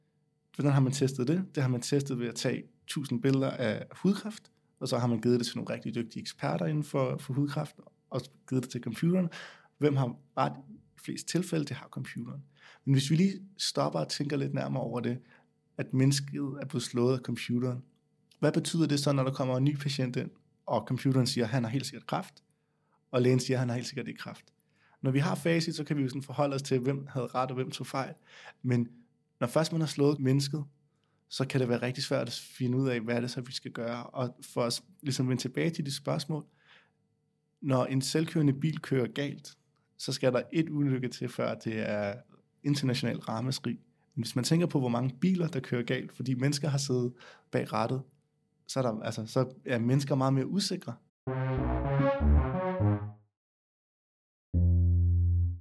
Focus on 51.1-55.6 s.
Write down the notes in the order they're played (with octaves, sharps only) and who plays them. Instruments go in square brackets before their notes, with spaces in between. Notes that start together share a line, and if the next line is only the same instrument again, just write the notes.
[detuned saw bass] C3
B1
C#3
C#4
D2
C3
F#3
G#2
[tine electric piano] F2